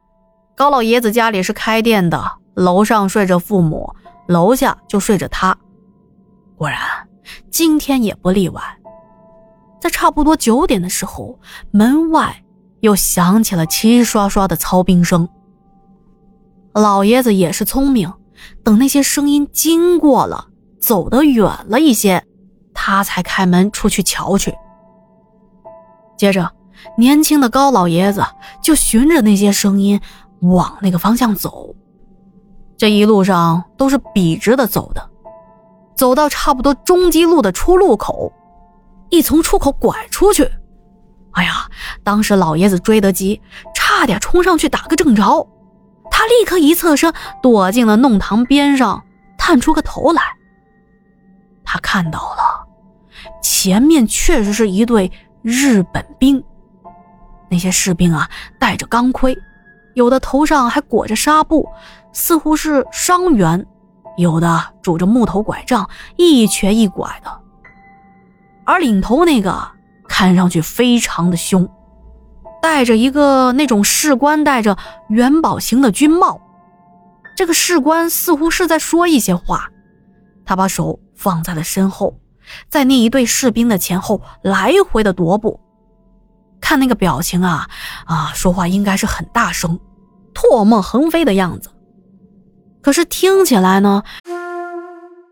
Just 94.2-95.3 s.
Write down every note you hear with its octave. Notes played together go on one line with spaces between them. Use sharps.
F4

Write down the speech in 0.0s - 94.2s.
高老爷子家里是开店的，楼上睡着父母，楼下就睡着他。果然，今天也不例外。在差不多九点的时候，门外又响起了齐刷刷的操兵声。老爷子也是聪明，等那些声音经过了，走得远了一些，他才开门出去瞧去。接着，年轻的高老爷子就循着那些声音往那个方向走。这一路上都是笔直的走的，走到差不多中基路的出路口，一从出口拐出去。哎呀，当时老爷子追得急，差点冲上去打个正着。他立刻一侧身，躲进了弄堂边上，探出个头来。他看到了，前面确实是一队日本兵。那些士兵啊，戴着钢盔，有的头上还裹着纱布，似乎是伤员；有的拄着木头拐杖，一瘸一拐的。而领头那个看上去非常的凶。戴着一个那种士官戴着元宝形的军帽，这个士官似乎是在说一些话。他把手放在了身后，在那一队士兵的前后来回的踱步。看那个表情啊啊，说话应该是很大声，唾沫横飞的样子。可是听起来呢，